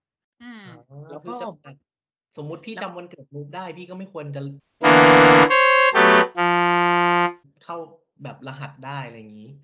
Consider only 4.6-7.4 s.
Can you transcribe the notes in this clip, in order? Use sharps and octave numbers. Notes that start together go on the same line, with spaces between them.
D3 E3 A#3 B3
C5 C#5
F#3 A3 B3 G4 A4
F3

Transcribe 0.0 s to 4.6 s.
อืมอ๋อแล้วก็คือ็จะแบบสมมุติพี่แล้วจำวันเกิดนุ๊กได้ พี่ก็ไม่ควรจะ